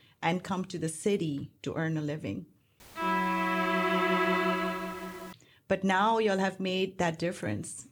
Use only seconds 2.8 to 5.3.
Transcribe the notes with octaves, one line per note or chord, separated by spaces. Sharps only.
F#3 E4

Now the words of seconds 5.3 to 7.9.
But now you'll have made that difference.